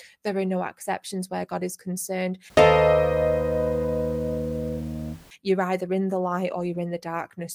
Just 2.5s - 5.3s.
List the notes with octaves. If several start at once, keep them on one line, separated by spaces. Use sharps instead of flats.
D#2 A4 B4 C5 D5 D#5 F5